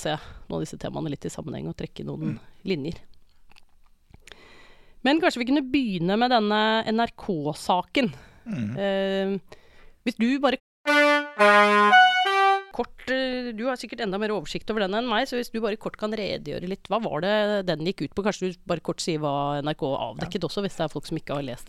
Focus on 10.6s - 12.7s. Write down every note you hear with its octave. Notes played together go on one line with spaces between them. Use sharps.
D4
G#3
F#5
G4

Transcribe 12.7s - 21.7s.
kort eh, Du har sikkert enda mer oversikt over den enn meg, så hvis du bare kort kan redegjøre litt. Hva var det den gikk ut på? Kanskje du bare kort sier hva NRK avdekket ja. også, hvis det er folk som ikke har lest